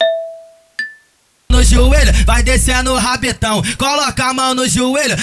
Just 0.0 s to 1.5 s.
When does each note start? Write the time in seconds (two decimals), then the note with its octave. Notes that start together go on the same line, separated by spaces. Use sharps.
0.01 E5
0.79 A6